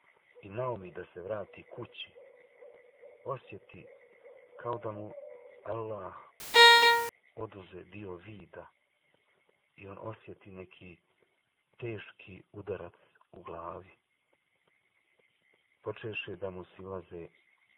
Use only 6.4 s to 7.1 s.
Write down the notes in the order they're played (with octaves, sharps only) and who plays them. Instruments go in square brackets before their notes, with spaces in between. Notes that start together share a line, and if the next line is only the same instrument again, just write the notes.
[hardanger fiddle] A#4